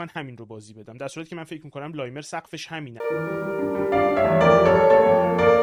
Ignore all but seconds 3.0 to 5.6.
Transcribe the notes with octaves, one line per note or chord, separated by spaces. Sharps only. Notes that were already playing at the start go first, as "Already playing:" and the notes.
Already playing: A#4 D5
E3
G3
G3
D4
G3
D4 D5 F5
G3
C#5 E5
E2
F2 A#4 D5
G3
A4 C#5
G3
A#3 A4 C#5
F2
A#3
A#3 A#4 D5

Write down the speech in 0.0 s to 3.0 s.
من همین رو بازی بدم. در صورتی که من فکر می‌کنم لایمر سقفش همینه.